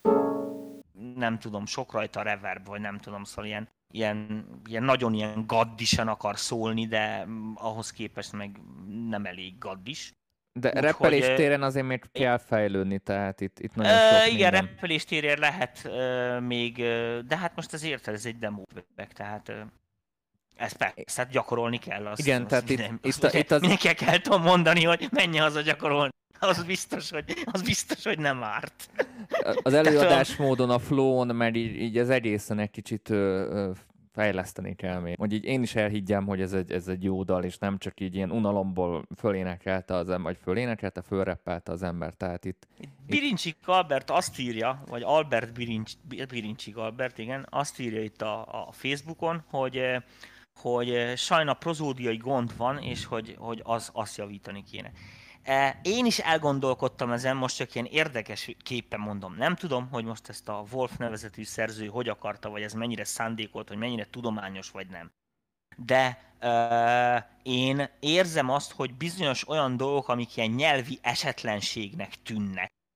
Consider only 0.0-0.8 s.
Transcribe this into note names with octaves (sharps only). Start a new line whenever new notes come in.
G#3 A#3 C#4 G#4 A4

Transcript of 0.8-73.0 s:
nem tudom, sok rajta reverb, vagy nem tudom, szóval ilyen, ilyen, ilyen nagyon ilyen gaddisan akar szólni, de ahhoz képest meg nem elég gaddis. De Úgyhogy, repelés ö, téren azért még kell fejlődni, tehát itt, itt nagyon Ö, sok igen, minden. repülés térért lehet ö, még, ö, de hát most az érted, ez egy demo tehát ö, ezt persze, gyakorolni kell. Azt, Igen, azt tehát itt- minden, itt azt a- itt az- Mindenkinek kell tudom mondani, hogy menj haza gyakorolni. Az biztos, hogy, az biztos, hogy nem árt. Az előadásmódon, a flow-on, mert így, így az egészen egy kicsit ö, fejleszteni kell még. Hogy így én is elhiggyem, hogy ez egy, ez egy jó dal, és nem csak így ilyen unalomból fölénekelte az ember, vagy fölénekelte, fölreppelte az ember. Tehát itt, Birincsik Albert azt írja, vagy Albert Birincs, Birincsik Albert, igen, azt írja itt a, a Facebookon, hogy hogy eh, sajna prozódiai gond van, és hogy, hogy az, azt javítani kéne. Eh, Én is elgondolkodtam ezen, most csak ilyen érdekes képpen mondom. Nem tudom, hogy most ezt a Wolf nevezetű szerző hogy akarta, vagy ez mennyire szándékolt, vagy mennyire tudományos, vagy nem. De uh, én érzem azt, hogy bizonyos olyan dolgok, amik ilyen nyelvi esetlenségnek tűnnek,